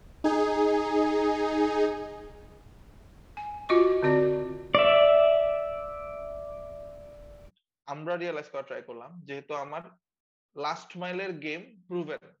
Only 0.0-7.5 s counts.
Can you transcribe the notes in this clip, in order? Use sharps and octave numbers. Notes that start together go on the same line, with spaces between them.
D#4 G#4
G#5
F4 F#4 D#5 C#6
D3 C4 F#4 D5
D5 E5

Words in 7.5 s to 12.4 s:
আমরা রিয়েলাইজ করা ট্রাই করলাম, যেহেতু আমার লাস্ট মাইলের গেম প্রুভেন